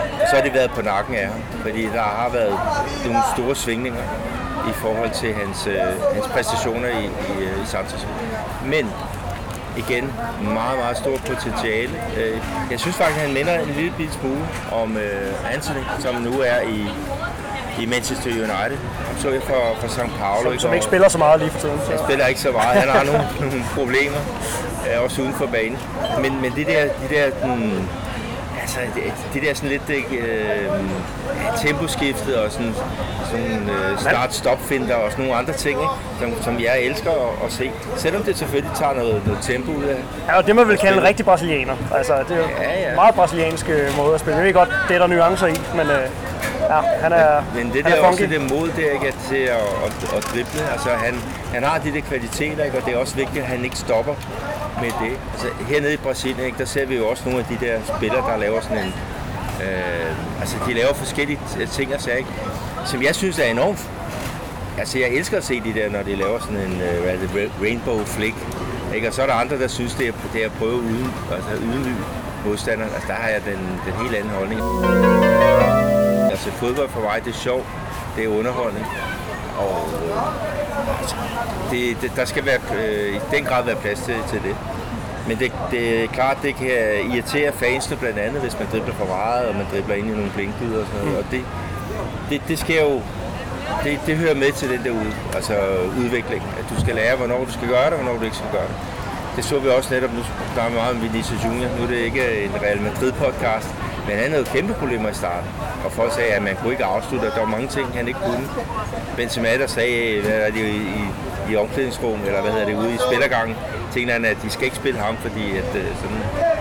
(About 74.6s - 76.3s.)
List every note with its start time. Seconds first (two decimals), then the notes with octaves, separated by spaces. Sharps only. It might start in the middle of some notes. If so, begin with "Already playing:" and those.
Already playing: B1 A#2 F#3 A#3 B4 C#5
74.83 A#4 C5
75.03 B4 C#5
75.22 C5 D5
75.40 C#5 D#5
75.60 C#2 B2 G#3 B3 D5 E5